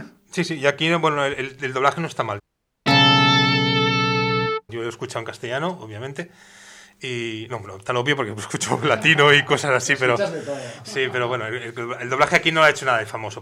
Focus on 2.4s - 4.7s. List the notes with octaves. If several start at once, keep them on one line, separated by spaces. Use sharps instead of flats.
B1 G#2 C#3 A4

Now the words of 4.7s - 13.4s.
Yo lo he escuchado en castellano, obviamente. Y no, bueno, lo obvio porque escucho latino y cosas así, pero. Sí, pero bueno, el, doblaje aquí no ha hecho nada de famoso.